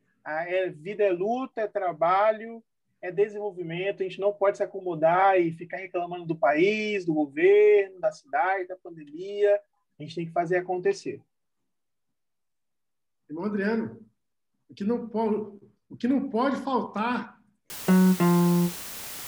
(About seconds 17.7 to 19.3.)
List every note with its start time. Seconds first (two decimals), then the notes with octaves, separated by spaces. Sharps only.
17.88 F#3
18.20 F3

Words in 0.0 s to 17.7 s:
A é, vida é luta, é trabalho, é desenvolvimento. A gente não pode se acomodar e ficar reclamando do país, do governo, da cidade, da pandemia. A gente tem que fazer acontecer. Irmão Adriano, o que não pode, o que não pode faltar